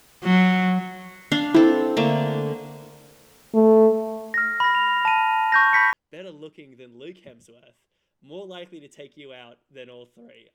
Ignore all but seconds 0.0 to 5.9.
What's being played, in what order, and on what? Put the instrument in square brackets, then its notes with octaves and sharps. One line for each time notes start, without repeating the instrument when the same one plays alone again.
[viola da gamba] F#3
[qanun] D4 F5
[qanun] C4 A4 [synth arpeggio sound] E4
[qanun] D3 A3 A#3
[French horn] A3
[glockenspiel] F6 A#6
B5 A#6
F7
A5 D#7
C#6 G6 A#6
B5 G6 B6 C#7